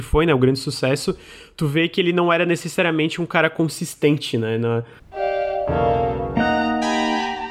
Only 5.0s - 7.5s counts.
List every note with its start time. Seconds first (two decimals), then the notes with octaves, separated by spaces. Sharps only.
5.14 G4 D5 D#5 F5
5.67 B1 E2 C#3 A#3 A4
6.37 A#3 D#4 D#5 F#5 A#5 F#6
6.82 G4 G5 G#5 A#5 B5